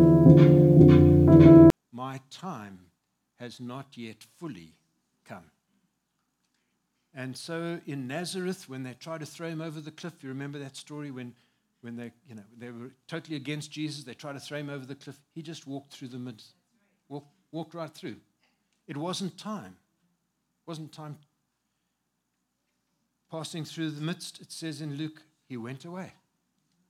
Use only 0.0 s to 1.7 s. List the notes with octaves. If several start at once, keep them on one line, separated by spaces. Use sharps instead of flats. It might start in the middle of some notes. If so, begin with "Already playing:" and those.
Already playing: E2 D3 F3 E4
E2 D3 F3
F2 D3 F3
E2 D3 F3 E4
E4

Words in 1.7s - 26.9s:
my time has not yet fully come. And so in Nazareth, when they tried to throw him over the cliff, you remember that story when, when they, you know, they were totally against Jesus, they tried to throw him over the cliff. He just walked through the midst, walked, walked right through. It wasn't time. It wasn't time. Passing through the midst, it says in Luke, he went away.